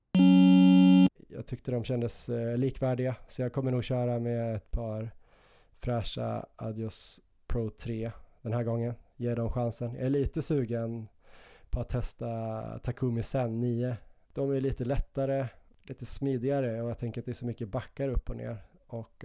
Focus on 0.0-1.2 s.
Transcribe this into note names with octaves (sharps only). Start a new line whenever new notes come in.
F#3 C#4